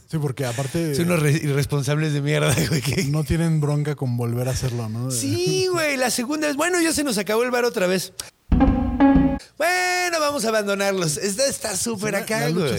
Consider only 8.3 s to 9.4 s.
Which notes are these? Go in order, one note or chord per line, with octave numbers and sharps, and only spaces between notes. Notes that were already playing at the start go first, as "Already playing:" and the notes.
B3
C4
B3
C#4
C4